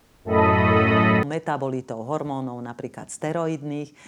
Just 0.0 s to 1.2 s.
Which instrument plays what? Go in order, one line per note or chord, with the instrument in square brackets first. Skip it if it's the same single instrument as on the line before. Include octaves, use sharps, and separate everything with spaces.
[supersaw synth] F#2 A2 A4 D#5 B5 D#6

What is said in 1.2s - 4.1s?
metabolitov hormónov, napríklad steroidných.